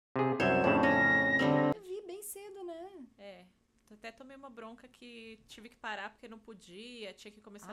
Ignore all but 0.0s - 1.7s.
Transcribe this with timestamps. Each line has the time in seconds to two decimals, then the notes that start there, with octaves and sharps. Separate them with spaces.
0.16 C3 G#4
0.40 C2 F#2 C5 C#5 E5 E7
0.64 F2 A2 C#3 D4
0.83 C#4 A#6
1.39 D3 G3 C4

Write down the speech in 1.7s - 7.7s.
Eu vi bem cedo, né? É. Até tomei uma bronca que tive que parar porque não podia, tinha que começar ah,